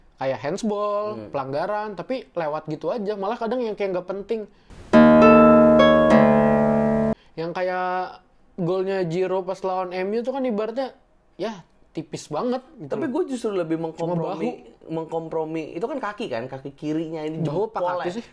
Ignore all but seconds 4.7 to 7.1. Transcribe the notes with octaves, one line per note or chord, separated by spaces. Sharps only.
D#2
A4
C#5
D2